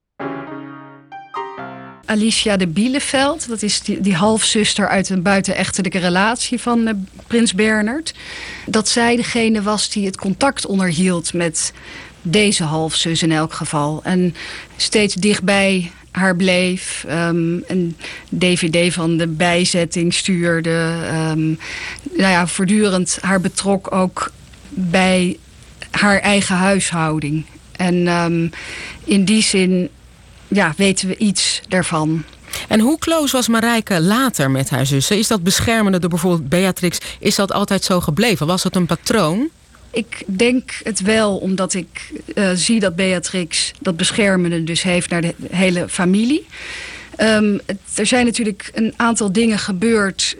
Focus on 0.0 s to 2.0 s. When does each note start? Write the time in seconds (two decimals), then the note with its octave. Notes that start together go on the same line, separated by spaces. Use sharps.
0.19 D2 C#3 E3 C#4 G4
0.47 C#3 D#4
1.12 G5
1.34 G4 A#5 C6 D6 D#6
1.57 C2 F5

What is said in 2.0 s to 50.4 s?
Alicia de Bieleveld. Dat is die, die halfzuster uit een buitenechtelijke relatie van uh, prins Bernard. Dat zij degene was die het contact onderhield met deze halfzus in elk geval. En steeds dichtbij haar bleef. Um, een dvd van de bijzetting stuurde. Um, nou ja, voortdurend haar betrok ook bij haar eigen huishouding. En um, in die zin ja, weten we iets daarvan. En hoe close was Marijke later met haar zussen? Is dat beschermende door bijvoorbeeld Beatrix? Is dat altijd zo gebleven? Was het een patroon? Ik denk het wel, omdat ik uh, zie dat Beatrix dat beschermende dus heeft naar de hele familie. Het, er zijn natuurlijk een aantal dingen gebeurd